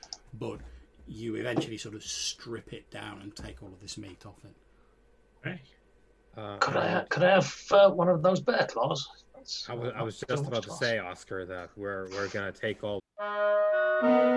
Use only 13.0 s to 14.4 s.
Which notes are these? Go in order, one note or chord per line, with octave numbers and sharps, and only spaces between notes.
G#3 D#5
F#4
B3 A#4 D#5